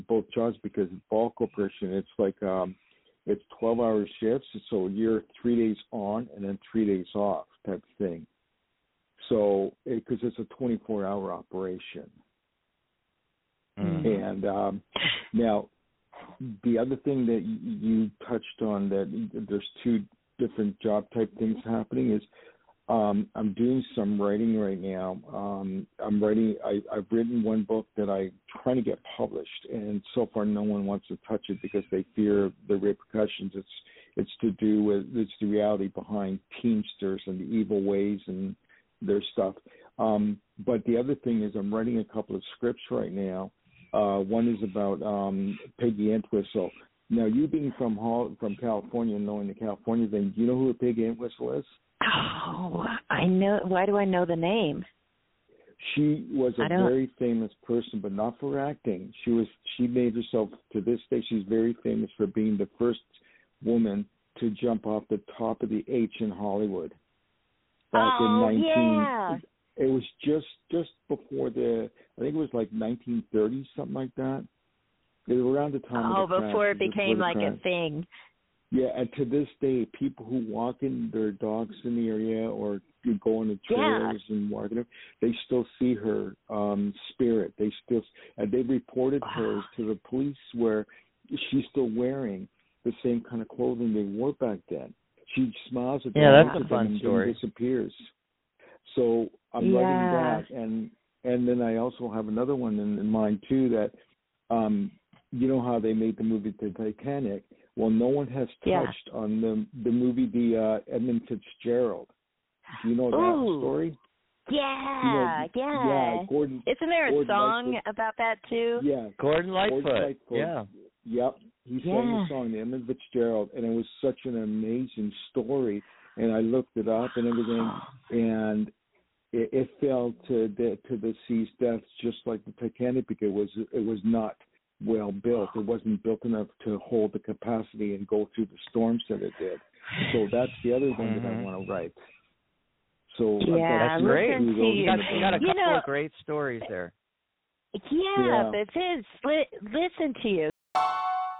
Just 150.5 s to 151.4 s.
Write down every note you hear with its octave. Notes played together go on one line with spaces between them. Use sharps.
F#5 A5 C6 C#6 E6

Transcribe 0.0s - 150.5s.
both jobs because the Ball Corporation, it's like um it's twelve hour shifts, so you're three days on and then three days off type thing. So because it's a twenty four hour operation. Mm. And um, now, the other thing that you touched on that there's two different job type things happening is um, I'm doing some writing right now. Um, I'm writing. I, I've written one book that I'm trying to get published, and so far no one wants to touch it because they fear the repercussions. It's it's to do with it's the reality behind Teamsters and the evil ways and their stuff. Um, but the other thing is I'm writing a couple of scripts right now. Uh, one is about um, Peggy Entwistle. Now, you being from Hall, from California, and knowing the California thing, do you know who Peggy Entwistle is? Oh, I know. Why do I know the name? She was a very famous person, but not for acting. She was. She made herself to this day. She's very famous for being the first woman to jump off the top of the H in Hollywood. Back oh, in 19, yeah. It was just just before the I think it was like 1930 something like that. It was around the time. Oh, of the crash, before it became the like a thing. Yeah, and to this day, people who walk in their dogs in the area or you go on the Yeah. trails and walking, them, they still see her um spirit. They still and they reported her to the police where she's still wearing the same kind of clothing they wore back then. She smiles at them, Yeah, that's a fun them, and story. then disappears. So I'm Yeah. writing that, and and then I also have another one in, in mind too. That um, you know how they made the movie The Titanic. Well, no one has Yeah. touched on the the movie The uh, Edmund Fitzgerald. Do you know that story? Yeah, you know, yeah. yeah. Gordon. Isn't there a Gordon song Lightfoot. about that too? Yeah, Gordon Lightfoot. Gordon Lightfoot. Yeah. Yep. He sang the song, the Edmund Fitzgerald, and it was such an amazing story. And I looked it up and everything, and it, it fell to the to the sea's depths just like the Titanic because it was it was not well built. It wasn't built enough to hold the capacity and go through the storms that it did. So that's the other thing that I Mhm. want to write. So Yeah, That's great. two of listen to those You got, you got a bank. You couple know- of great stories there. Yeah, Yeah. but Vince, li- listen to you.